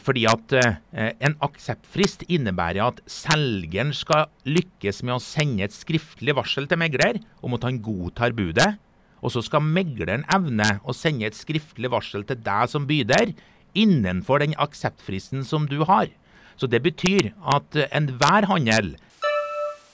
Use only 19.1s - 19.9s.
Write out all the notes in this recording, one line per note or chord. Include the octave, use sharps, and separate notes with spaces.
D5 E6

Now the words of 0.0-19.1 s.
Fordi at eh, en akseptfrist innebærer at selgeren skal lykkes med å sende et skriftlig varsel til megler om at han godtar budet. Og så skal megleren evne å sende et skriftlig varsel til deg som byder, innenfor den akseptfristen som du har. Så det betyr at enhver handel